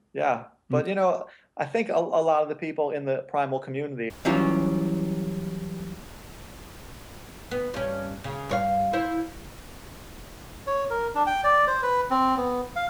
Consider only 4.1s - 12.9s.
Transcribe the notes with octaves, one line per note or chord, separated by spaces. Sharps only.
E3 F#3 G3 C#4 F4 F#4
B3
G2 C#4
C#3
G2 C#5 F5
E4 C5
C#5
A#4
D4
G5
D5
C5
B4
C4
B3
F5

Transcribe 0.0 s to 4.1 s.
Yeah. But, you know, I think a, a lot of the people in the primal community,